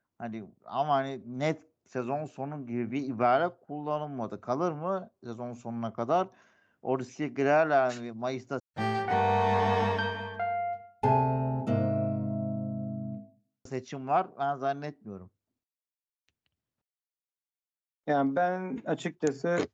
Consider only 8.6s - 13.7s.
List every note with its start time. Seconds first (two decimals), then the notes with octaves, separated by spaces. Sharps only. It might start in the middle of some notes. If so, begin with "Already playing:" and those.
8.76 A2 G4
9.08 G2 A3 A#3 F#5
9.99 G6
10.40 F5
11.03 D2 C3 A3 G#4 G#5 A5
11.67 G#2 C3 A#3 E5